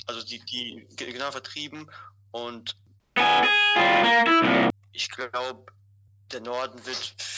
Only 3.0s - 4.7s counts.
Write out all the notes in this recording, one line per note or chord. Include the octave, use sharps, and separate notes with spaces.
B3 G#5
G#4
G3 F4
A#3
E4
C2 A#2